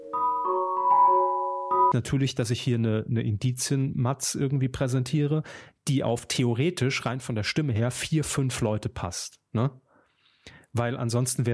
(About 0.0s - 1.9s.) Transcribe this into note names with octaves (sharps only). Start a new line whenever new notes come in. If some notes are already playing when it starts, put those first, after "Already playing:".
Already playing: D#4 A#4 C#5
B5 D#6
F#4 C#5 A#5 C#6
B5
A#5
G#5 B5
F#4 C#5
F#4 C#5 B5 D#6